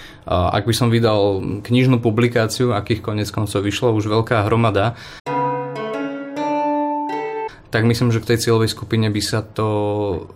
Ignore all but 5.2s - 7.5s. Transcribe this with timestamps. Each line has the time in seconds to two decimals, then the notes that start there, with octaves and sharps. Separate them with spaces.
5.26 C#3 B3
5.75 A3
5.93 C#4
6.36 D4
7.09 G4 A4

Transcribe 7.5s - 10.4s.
tak myslím, že k tej cieľovej skupine by sa to,